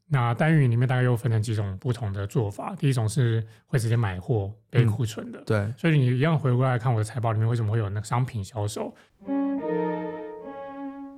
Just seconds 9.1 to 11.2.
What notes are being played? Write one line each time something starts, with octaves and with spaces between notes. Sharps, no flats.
G3 C#4
F3 D#4 A4 A#4
C#4